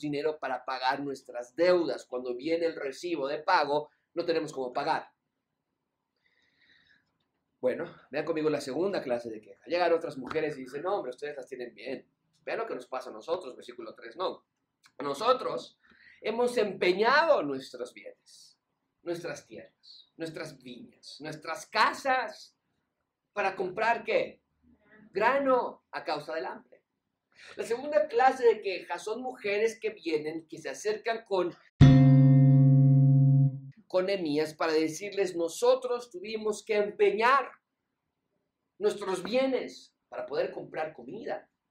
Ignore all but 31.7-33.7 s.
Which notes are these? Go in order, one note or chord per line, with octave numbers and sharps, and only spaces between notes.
C#3 C4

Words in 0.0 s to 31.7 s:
dinero para pagar nuestras deudas. Cuando viene el recibo de pago no tenemos cómo pagar. Bueno, vean conmigo la segunda clase de queja. Llegan otras mujeres y dicen, no, hombre, ustedes las tienen bien. Vean lo que nos pasa a nosotros, versículo 3, no. Nosotros hemos empeñado nuestros bienes, nuestras tierras, nuestras viñas, nuestras casas, para comprar qué? Grano a causa del hambre. La segunda clase de quejas son mujeres que vienen, que se acercan con,